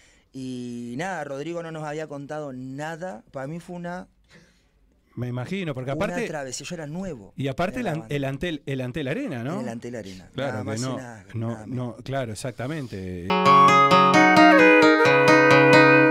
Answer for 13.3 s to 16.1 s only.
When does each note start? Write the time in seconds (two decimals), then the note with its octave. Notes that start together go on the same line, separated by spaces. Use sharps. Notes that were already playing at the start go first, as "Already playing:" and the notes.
Already playing: F#3 G#4
13.46 C#3 C#6
13.68 G#4 D#6
13.90 F#3 D#6
14.14 D#4 F#5
14.36 D#4 F5
14.52 C#5
14.59 G#4 B4
14.82 D#4 A#4
14.98 A#4
15.05 C#3 B4
15.28 D#4
15.51 C#3
15.73 D#4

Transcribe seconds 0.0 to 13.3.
Y nada, Rodrigo no nos había contado nada. Para mí fue una, Me imagino, porque una aparte. travesía. Yo era nuevo. Y aparte el, el Antel, el Antel Arena, ¿no? El Antel Arena. Claro, Nada que más no, nada- no, nada no, claro, exactamente.